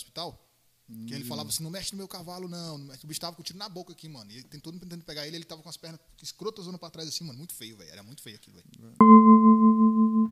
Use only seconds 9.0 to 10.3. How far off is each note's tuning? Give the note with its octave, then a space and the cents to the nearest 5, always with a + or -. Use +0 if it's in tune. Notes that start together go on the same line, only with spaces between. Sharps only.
A3 +0 C6 -15